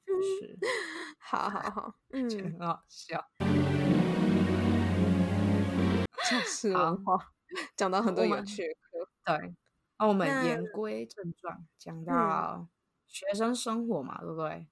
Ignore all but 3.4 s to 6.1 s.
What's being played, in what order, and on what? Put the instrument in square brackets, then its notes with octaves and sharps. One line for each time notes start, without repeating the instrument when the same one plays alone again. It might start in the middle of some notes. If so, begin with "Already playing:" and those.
Already playing: [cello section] F#2 [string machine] C#3 F#3 A3 D4 G4
[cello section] F2 [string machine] E3 G3 A#3 D#4 F#4
[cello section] F#2
[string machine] F3 G#3 C#4
[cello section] G2
[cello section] F#2 [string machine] A3 C4 E4 G4 A#4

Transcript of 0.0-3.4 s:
是，好 好好， 嗯，很好笑，